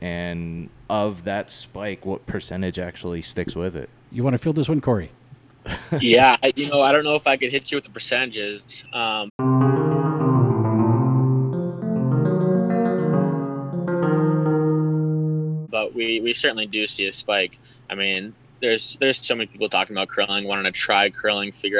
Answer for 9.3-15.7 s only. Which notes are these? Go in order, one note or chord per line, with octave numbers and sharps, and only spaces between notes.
C3
C#3
D#3
C#3
D#3
C3
A#2
A2
A2
A#2
C3
F3
A3
C3
D#3
F#3
F#3
A#3
A#3
F#3
D#3
C#3
F3
F3
D#3
D#3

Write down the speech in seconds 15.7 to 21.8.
but we, we certainly do see a spike. I mean, there's there's so many people talking about curling, wanting to try curling, figure